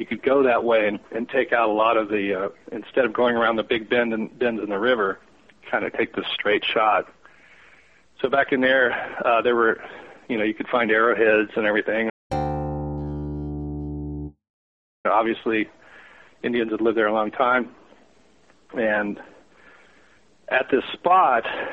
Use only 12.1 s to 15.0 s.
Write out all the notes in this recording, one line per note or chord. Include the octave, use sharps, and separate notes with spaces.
D2 C5 G5